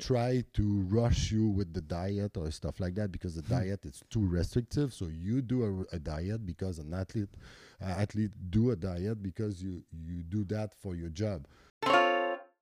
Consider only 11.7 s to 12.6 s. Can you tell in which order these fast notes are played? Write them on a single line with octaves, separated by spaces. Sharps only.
A4 C4 C#5 F4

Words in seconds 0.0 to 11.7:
try to rush you with the diet or stuff like that because the Hmm. diet is too restrictive. So you do a, a diet because an athlete uh, athlete do a diet because you you do that for your job.